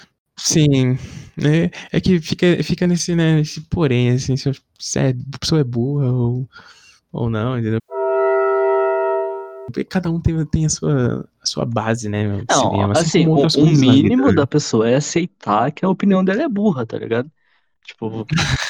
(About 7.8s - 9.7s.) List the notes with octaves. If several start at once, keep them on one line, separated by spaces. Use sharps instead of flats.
G4 A#4 E5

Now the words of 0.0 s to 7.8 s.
sim. É, é que fica, fica nesse, né, nesse porém, assim, se é, a pessoa é burra ou, ou não, entendeu?